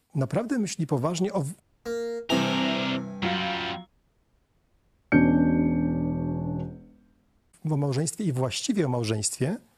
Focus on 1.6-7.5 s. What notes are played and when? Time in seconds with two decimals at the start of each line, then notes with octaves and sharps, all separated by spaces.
1.86 A#3
2.30 G2 C3 E3 D4 A#4 G5 G#5
3.23 F#2 F#3 G3 F4
5.12 E1 B2 C#4 D4 G6 C#7